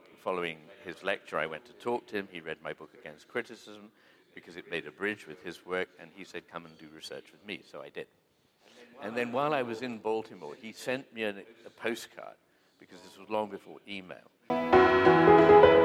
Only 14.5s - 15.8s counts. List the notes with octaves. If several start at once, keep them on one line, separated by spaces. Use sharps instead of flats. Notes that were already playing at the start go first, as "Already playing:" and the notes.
Already playing: E3 B3 E4
F#2 F#4
E3 F#4
G#4
E4
G#4
B4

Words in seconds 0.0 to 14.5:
following his lecture, I went to talk to him. He read my book Against Criticism because it made a bridge with his work, and he said, Come and do research with me. So I did. And then while I was in Baltimore, he sent me a, a postcard because this was long before email.